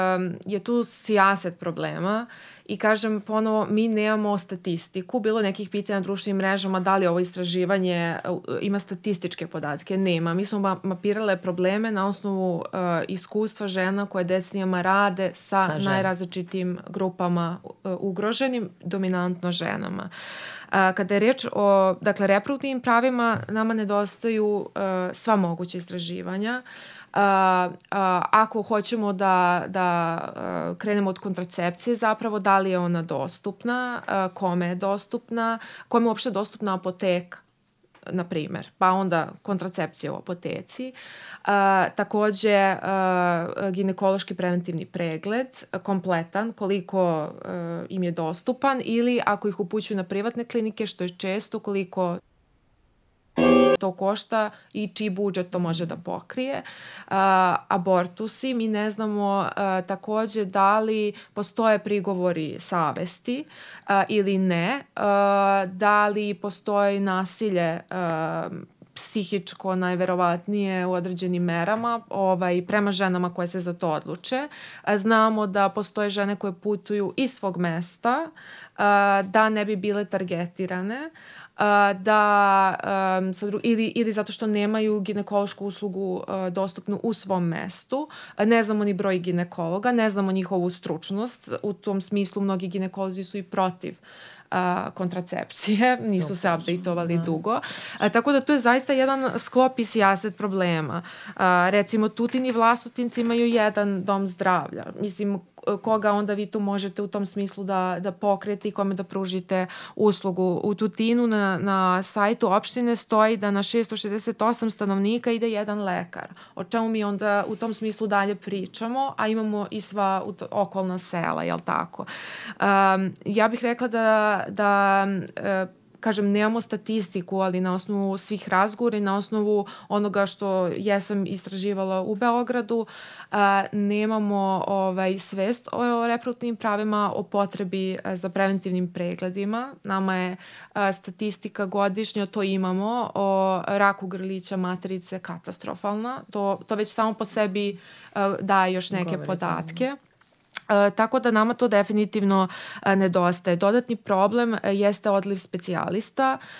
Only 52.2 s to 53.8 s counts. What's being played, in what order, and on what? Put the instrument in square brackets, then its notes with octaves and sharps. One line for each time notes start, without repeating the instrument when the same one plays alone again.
[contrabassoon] E2 [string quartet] G4 C5 C#5